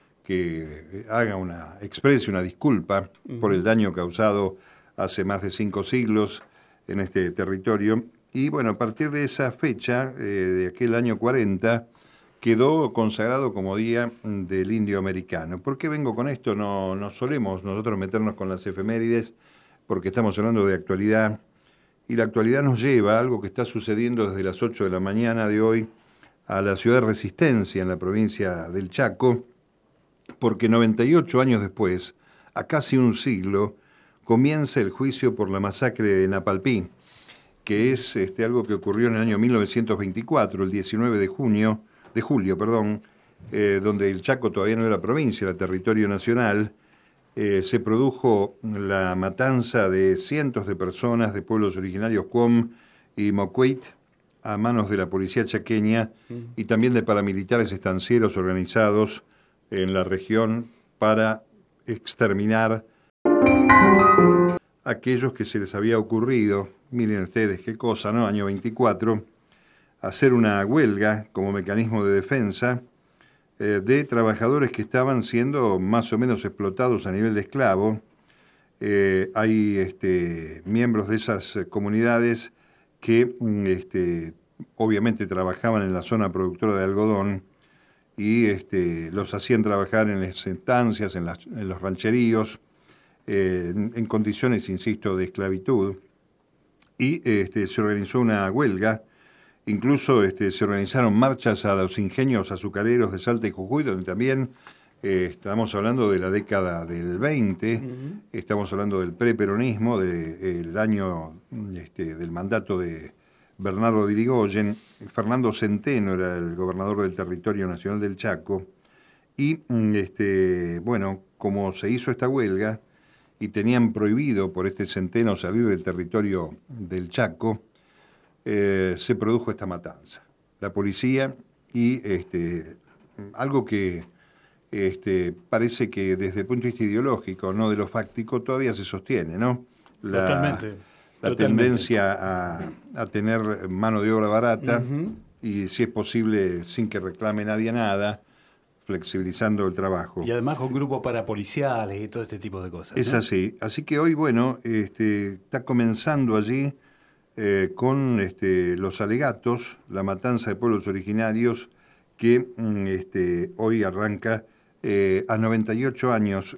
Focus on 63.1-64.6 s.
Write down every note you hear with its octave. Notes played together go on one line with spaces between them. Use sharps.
D4 F4
C4 D7
G#5 C6 F#6 A#6 B6
G3 F#4
D#6
F3